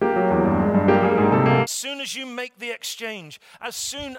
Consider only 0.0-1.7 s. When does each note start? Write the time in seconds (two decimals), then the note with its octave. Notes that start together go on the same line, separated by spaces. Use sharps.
0.01 A#3 G4
0.16 F#3
0.30 E2
0.45 G2
0.60 G#3
0.74 G2
0.88 A#3 G4
1.02 G3 G#4
1.17 G#2 G#4
1.32 C3 A4
1.46 A#3